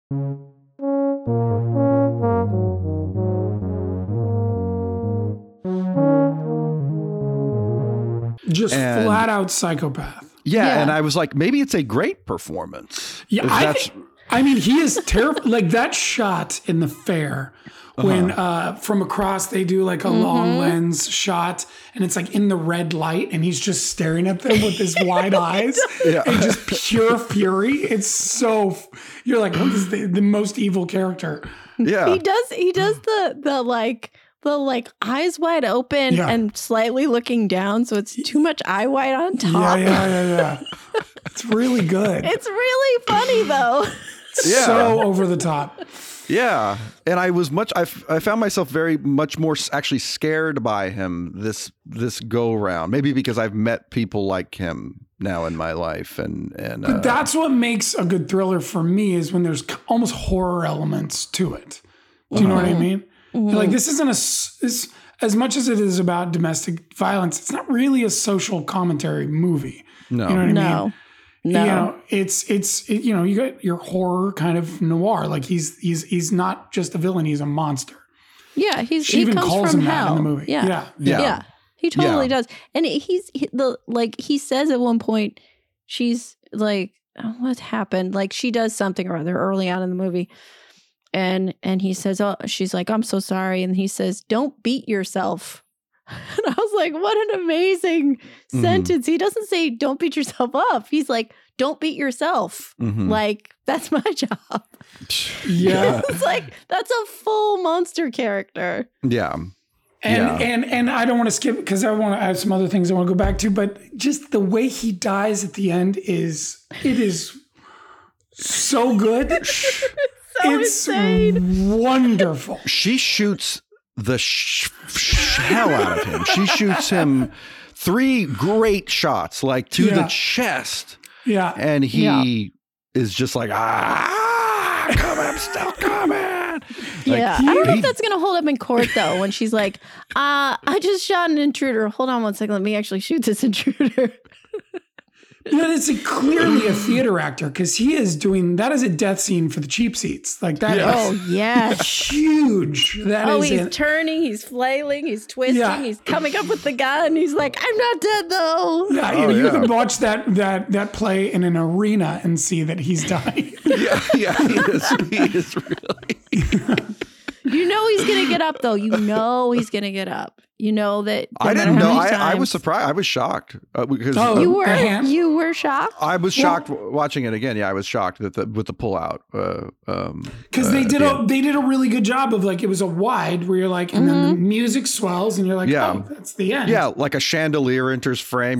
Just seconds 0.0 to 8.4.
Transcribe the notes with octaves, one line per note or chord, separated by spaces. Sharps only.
C#3
C#4
A#2 A#3
G#2
A#2
C#4
A#2
G#2 A#3
F#2
G#2
F#3
F#2
D#3
G#2 F#3
F#2 G#3
G#2 A#3
A#2
G#2
F#2
G#2
F#3
D#3 C#4
A#3
C#3
D#3 G#3
C#3
A#2
G#2
A#2
C#3
A#2
A#2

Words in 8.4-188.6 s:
Just And- flat out psychopath. Yeah, Yeah. and I was like, maybe it's a great performance. Yeah, If I, that's- think, I mean, he is terrible. like that shot in the fair when Uh-huh. uh, from across they do like a long lens shot and it's like in the red light and he's just staring at them with his wide eyes Yeah. and just pure fury. It's so you're like, what is the, the most evil character? yeah, he does he does the the like the like eyes wide open Yeah. and slightly looking down, so it's too much eye white on Yeah, top. yeah, yeah, yeah. It's really good. It's really funny though. Yeah. so over the top. yeah. And I was much. I, f- I found myself very much more actually scared by him this this go round. Maybe because I've met people like him now in my life, and and uh, But that's what makes a good thriller for me is when there's almost horror elements to it. Do you know what I mean? Like this isn't a s- this, as much as it is about domestic violence. It's not really a social commentary movie. No. You know what I mean? No. No. You know, it's it's it, you know you got your horror kind of noir. Like he's he's he's not just a villain; he's a monster. yeah, he's She he even comes calls from him hell. that in the movie. Yeah. yeah, Yeah. Yeah. He totally Yeah. does. And he's he, the like he says at one point she's like oh, what happened? Like she does something or other early on in the movie. And and he says, "Oh, she's like, I'm so sorry." And he says, "Don't beat yourself." And I was like, "What an amazing Mhm. sentence." He doesn't say, "Don't beat yourself up." He's like, "Don't beat yourself." Mhm. Like that's my job. yeah. it's like that's a full monster character. Yeah. And Yeah. and and I don't want to skip because I want to I have some other things I want to go back to, but just the way he dies at the end is it is so good. So it's insane. wonderful. She shoots the sh- sh- hell out of him. She shoots him three great shots, like to Yeah. the chest, Yeah. and he Yeah. is just like, ah, come, I'm still coming. Yeah, he- I don't know if that's gonna hold up in court though. When she's like, "Uh, I just shot an intruder. Hold on one second. Let me actually shoot this intruder." But it's a, clearly a theater actor because he is doing that is a death scene for the cheap seats. Like that. Oh, yes. Oh yes. huge. That oh, is he's an- turning. He's flailing. He's twisting. Yeah. He's coming up with the gun. He's like, "I'm not dead though." yeah, Oh, you yeah. can watch that that that play in an arena and see that he's dying. Yeah, yeah, he is. He is really. You know he's gonna get up though. You know he's gonna get up. You know that. I didn't know. I, I was surprised. I was shocked uh, because Oh, uh, You The were. hand? You were shocked. I was shocked w watching it again. Yeah, I was shocked that the, with the pullout. Uh, um, Because uh, they did yeah. a they did a really good job of like it was a wide where you're like and then the music swells and you're like Yeah. oh that's the end Yeah, like a chandelier enters frame.